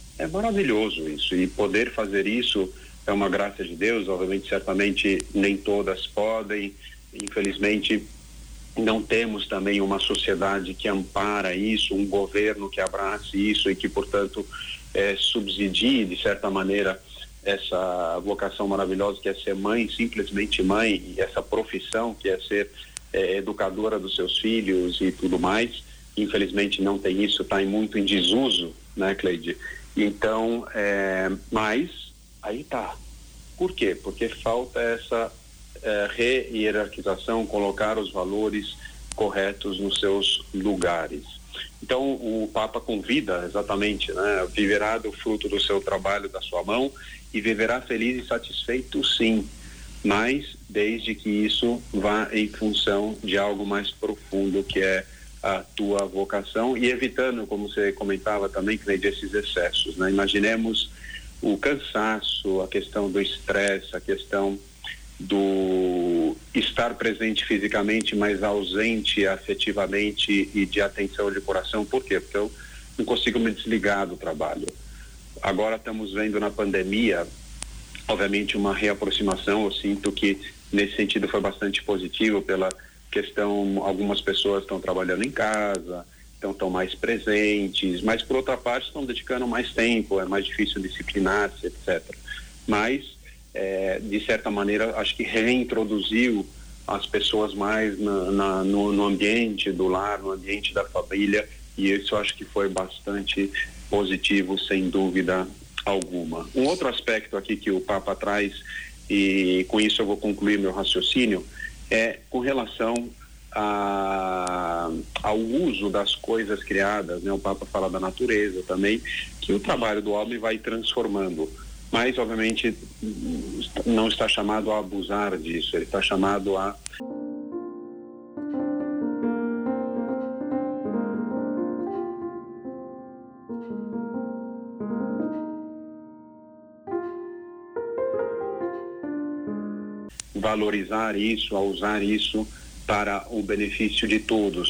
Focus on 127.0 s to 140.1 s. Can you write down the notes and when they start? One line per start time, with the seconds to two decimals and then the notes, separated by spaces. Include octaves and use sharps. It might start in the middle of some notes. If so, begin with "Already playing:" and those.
Already playing: A#3 C4
127.10 D4
127.52 F4
128.37 D4
128.54 C4
128.59 D4
128.80 D4
129.01 A#3
129.23 A#3
129.66 C4
129.96 A#3
130.09 C4
130.41 D4
130.51 C4
130.85 G#3
130.94 A#3
131.14 A#3
131.31 C4
131.37 D4
131.57 F4
131.79 F4
131.86 G4
131.95 F4
132.21 F4
132.65 C4
133.49 A#3
133.70 G#3
133.93 A#3
134.14 C4
134.80 G#3
134.90 A#3
135.00 C4
135.09 D4
135.20 D#4
136.87 G4
136.91 F4
137.76 A#4
137.98 C5
138.14 G#4
138.19 A#4
138.40 G4
138.61 F4
139.03 D4
139.47 G#3